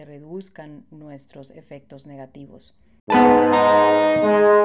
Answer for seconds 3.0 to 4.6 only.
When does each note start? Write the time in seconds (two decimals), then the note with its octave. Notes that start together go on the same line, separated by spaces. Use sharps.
3.10 G#2 B3 B4 A5
3.53 D#4
4.24 G#3